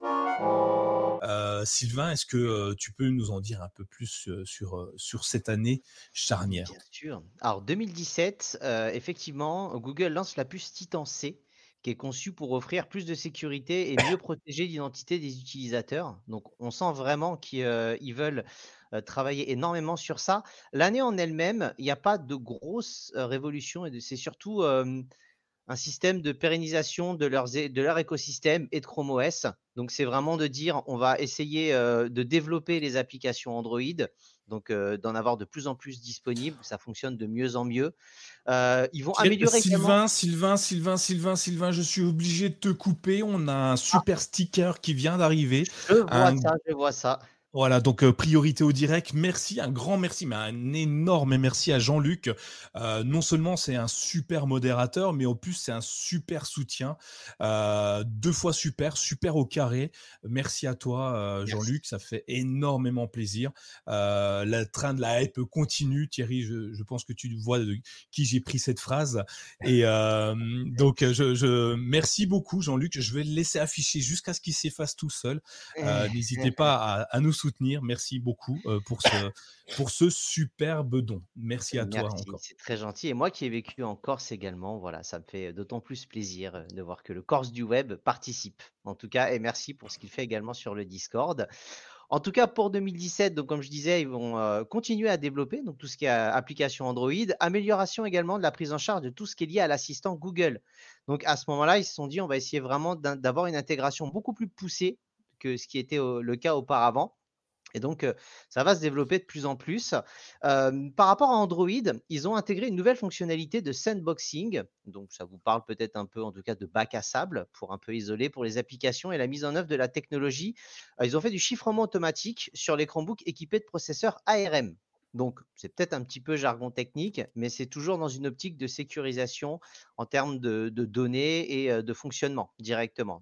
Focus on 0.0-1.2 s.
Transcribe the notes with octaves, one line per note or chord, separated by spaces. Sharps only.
C#4 D4 F4 A#4
F5 F#5
A2 E3 F3 G3 G#3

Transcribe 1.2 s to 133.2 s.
Sylvain, est-ce que tu peux nous en dire un peu plus sur, sur cette année charnière? Bien sûr. Alors 2017, effectivement, Google lance la puce Titan C, qui est conçue pour offrir plus de sécurité et mieux protéger l'identité des utilisateurs. Donc, on sent vraiment qu'ils euh, veulent euh, travailler énormément sur ça. L'année en elle-même, il n'y a pas de grosse euh, révolution et c'est surtout un système de pérennisation de, de leur écosystème et de Chrome OS. Donc, c'est vraiment de dire, on va essayer de développer les applications Android donc d'en avoir de plus en plus disponibles. Ça fonctionne de mieux en mieux. ils vont améliorer. Sylvain, Sylvain, Sylvain, Sylvain, Sylvain, je suis obligé de te couper. On a un super sticker qui vient d'arriver. Je vois ça, je vois ça. Voilà, donc euh, priorité au direct. Merci, un grand merci, mais un énorme merci à Jean-Luc. Euh, non seulement c'est un super modérateur, mais en plus c'est un super soutien. Euh, deux fois super, super au carré. Merci à toi, Jean-Luc, ça fait énormément plaisir. le train de la hype continue. Thierry, je, pense que tu vois de qui j'ai pris cette phrase. Et donc, je, je, merci beaucoup, Jean-Luc. Je vais le laisser afficher jusqu'à ce qu'il s'efface tout seul. N'hésitez pas à, à nous soutenir soutenir. Merci beaucoup pour, ce, pour ce superbe don. Merci à toi encore. C'est très gentil. Et moi qui ai vécu en Corse également, voilà, ça me fait d'autant plus plaisir de voir que le Corse du web participe. En tout cas, et merci pour ce qu'il fait également sur le Discord. En tout cas, pour 2017, donc comme je disais, ils vont euh, continuer à développer donc tout ce qui est euh, application Android, amélioration également de la prise en charge de tout ce qui est lié à l'assistant Google. Donc à ce moment-là, ils se sont dit, on va essayer vraiment d'avoir une intégration beaucoup plus poussée que ce qui était le cas auparavant. Et donc, ça va se développer de plus en plus. par rapport à Android, ils ont intégré une nouvelle fonctionnalité de sandboxing. Donc, ça vous parle peut-être un peu, en tout cas, de bac à sable pour un peu isoler pour les applications et la mise en œuvre de la technologie. ils ont fait du chiffrement automatique sur les Chromebooks équipés de processeurs ARM. Donc, c'est peut-être un petit peu jargon technique, mais c'est toujours dans une optique de sécurisation en termes de, données et de fonctionnement directement.